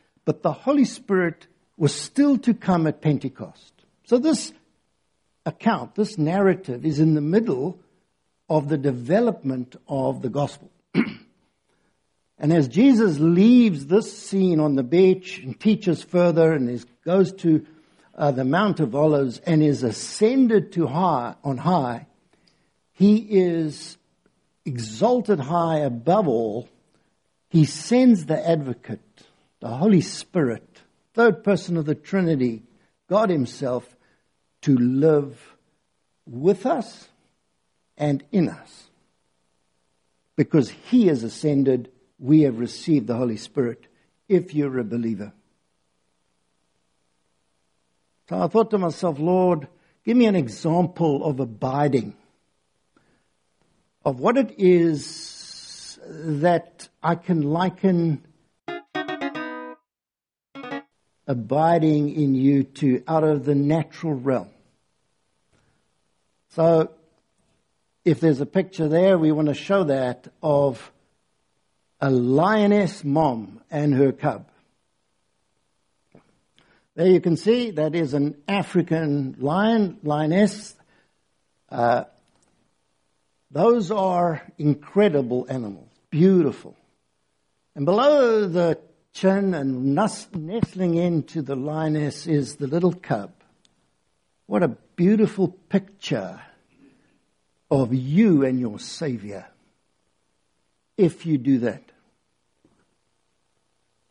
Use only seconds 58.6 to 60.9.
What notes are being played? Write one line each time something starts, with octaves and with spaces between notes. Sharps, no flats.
F4 G#4
D#4 F#4
D#4 F#4
C#4 F4
B3 D#4
C#4
B3
A#3 C#4